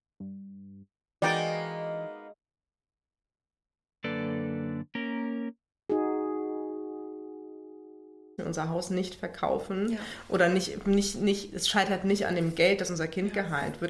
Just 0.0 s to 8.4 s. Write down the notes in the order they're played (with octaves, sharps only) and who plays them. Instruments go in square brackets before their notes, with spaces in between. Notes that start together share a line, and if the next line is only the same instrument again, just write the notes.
[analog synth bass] G2
[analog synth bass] E3 [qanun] G#3 F#4 [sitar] A#3 B3 D#4 [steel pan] D5 G5
[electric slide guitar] F#2 D3 A#3 A4 B4 D5
A#3 C#4 A#4
[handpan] D#4 F#4 G#4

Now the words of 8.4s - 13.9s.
wir unser Haus nicht verkaufen ja. oder nicht, nicht, nicht, es scheitert nicht an dem Geld, dass unser Kind geheilt wird.